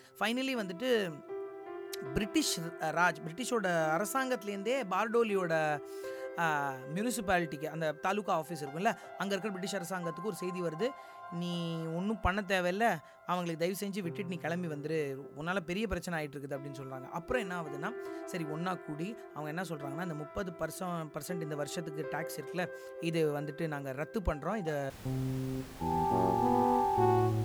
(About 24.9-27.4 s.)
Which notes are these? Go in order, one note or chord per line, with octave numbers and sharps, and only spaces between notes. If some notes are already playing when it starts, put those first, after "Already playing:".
C3
E2 G4 G#5 A5
F#2 A#2
B3
A2 F#4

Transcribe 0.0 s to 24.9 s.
ஃபைனலி வந்துட்டு பிரிட்டிஷ் ராஜ் பிரிட்டிஷோட அரசாங்கத்துலேருந்தே பார்டோலியோட மியூனிசிபாலிட்டிக்கு அந்த தாலுகா ஆஃபீஸ் இருக்கும்ல அங்கே இருக்கிற பிரிட்டிஷ் அரசாங்கத்துக்கு ஒரு செய்தி வருது. நீ ஒன்றும் பண்ண தேவையில்ல. அவங்களுக்கு தயவு செஞ்சு விட்டுட்டு நீ கிளம்பி வந்துரு. உன்னால் பெரிய பிரச்சனை ஆகிட்டு இருக்குது அப்படின்னு சொல்கிறாங்க அப்புறம் என்ன ஆகுதுன்னா சரி ஒன்றா கூடி அவங்க என்ன சொல்கிறாங்கன்னா இந்த முப்பது பர்சன் பர்சன்ட் இந்த வருஷத்துக்கு டேக்ஸ் இருக்குல்ல இது வந்துட்டு நாங்கள் ரத்து பண்ணுறோம் இதை